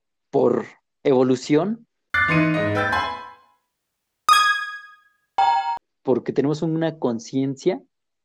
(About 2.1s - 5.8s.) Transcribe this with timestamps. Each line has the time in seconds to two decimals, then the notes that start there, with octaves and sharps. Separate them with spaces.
2.14 D6 F#6 A6 C7
2.28 E3 D#4 C6 C#7 D#7
2.54 G#2 D#5
2.75 B4 G5 E6 G6 A6
2.92 G#5 B5 C6
4.29 D#6 G#6
5.38 G5 A#5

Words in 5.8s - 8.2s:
porque tenemos una conciencia,